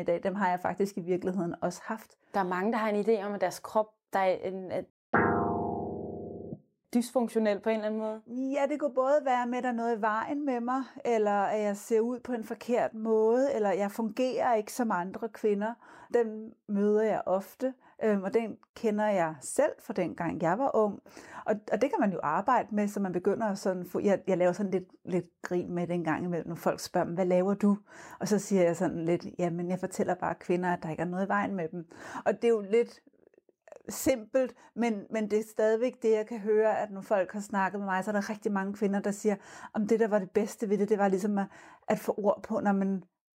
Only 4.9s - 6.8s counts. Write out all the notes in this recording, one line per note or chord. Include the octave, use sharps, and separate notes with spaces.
F2 G#2 C3 E3 A#3 C4